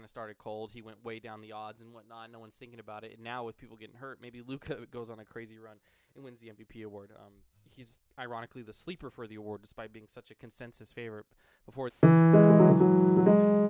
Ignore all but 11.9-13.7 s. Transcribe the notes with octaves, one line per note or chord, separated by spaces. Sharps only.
E3
G#3
G#3
F#3
E3
F#3
F#3
G#3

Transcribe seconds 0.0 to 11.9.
of started cold. He went way down the odds and whatnot. No one's thinking about it. And now with people getting hurt, maybe Luka goes on a crazy run and wins the MVP award. Um, he's ironically the sleeper for the award, despite being such a consensus favorite before